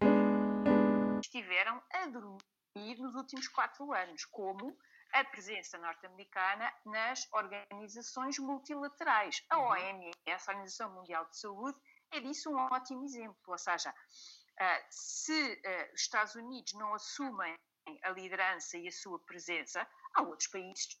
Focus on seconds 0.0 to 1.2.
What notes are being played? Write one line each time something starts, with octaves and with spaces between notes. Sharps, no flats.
G#3 B3 D4
G#3 B3 D4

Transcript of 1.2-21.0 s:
tiveram a dormir nos últimos quatro anos, como a presença norte-americana nas organizações multilaterais. A OMS, uhum. a Organização Mundial de Saúde, é disso um ótimo exemplo. Ou seja, se os Estados Unidos não assumem a liderança e a sua presença, há outros países